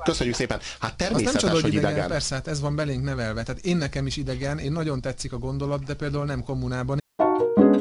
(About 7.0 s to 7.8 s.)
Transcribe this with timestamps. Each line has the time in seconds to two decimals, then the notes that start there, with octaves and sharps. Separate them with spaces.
7.19 D#4 F#4 F5 A5 C#6
7.40 A#4
7.57 G#3 B3 C#4 D4 G#4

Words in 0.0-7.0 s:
Köszönjük szépen. Hát Az nem természetes, csoda, hogy idegen, idegen. persze, hát ez van belénk nevelve. Tehát én nekem is idegen, én nagyon tetszik a gondolat, de például nem kommunában